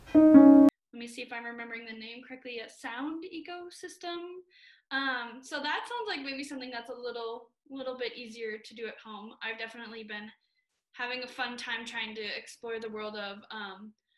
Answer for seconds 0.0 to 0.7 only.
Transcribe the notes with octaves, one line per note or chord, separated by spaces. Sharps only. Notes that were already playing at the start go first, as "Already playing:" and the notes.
D#4
C#4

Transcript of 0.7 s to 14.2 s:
let me see if I'm remembering the name correctly. A sound ecosystem. Um, so that sounds like maybe something that's a little little bit easier to do at home. I've definitely been having a fun time trying to explore the world of um,